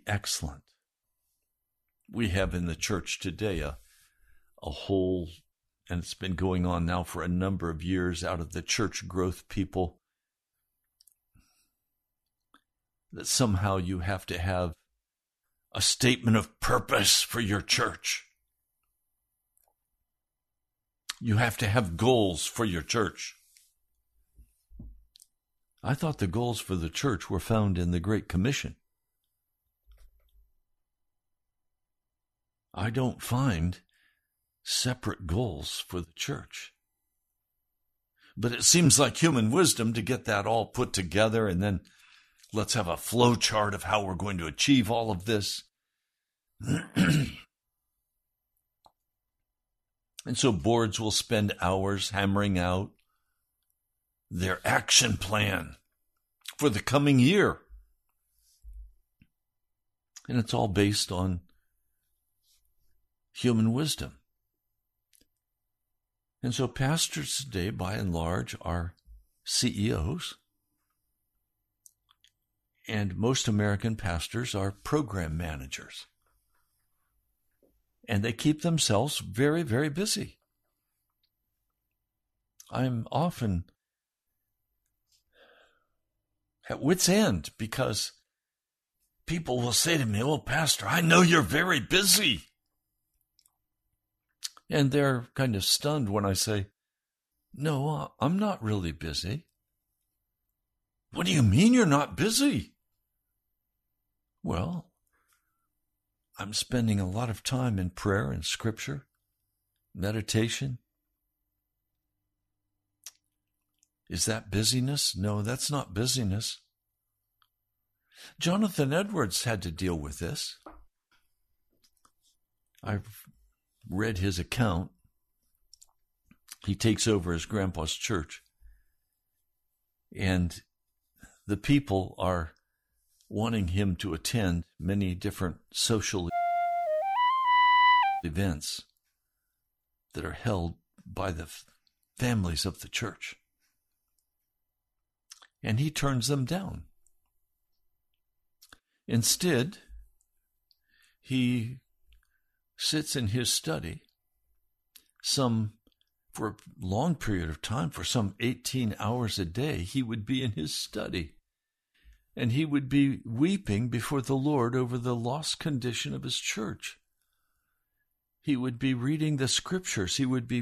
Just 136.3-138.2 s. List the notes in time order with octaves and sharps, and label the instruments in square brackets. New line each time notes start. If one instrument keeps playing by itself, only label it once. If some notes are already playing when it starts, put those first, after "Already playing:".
Already playing: [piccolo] F5
D#5
G5
B5
C6
B5
G5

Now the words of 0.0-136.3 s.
excellent. We have in the church today a, a whole, and it's been going on now for a number of years out of the church growth people, that somehow you have to have a statement of purpose for your church. You have to have goals for your church. I thought the goals for the church were found in the Great Commission. I don't find separate goals for the church. But it seems like human wisdom to get that all put together and then let's have a flow chart of how we're going to achieve all of this. and so boards will spend hours hammering out their action plan for the coming year. And it's all based on human wisdom. And so pastors today, by and large, are CEOs. And most American pastors are program managers. And they keep themselves very, very busy. I'm often at wit's end because people will say to me, Oh, Pastor, I know you're very busy. And they're kind of stunned when I say, No, uh, I'm not really busy. What do you mean you're not busy? Well, I'm spending a lot of time in prayer and scripture, meditation. Is that busyness? No, that's not busyness. Jonathan Edwards had to deal with this. I've read his account. He takes over his grandpa's church, and the people are wanting him to attend many different social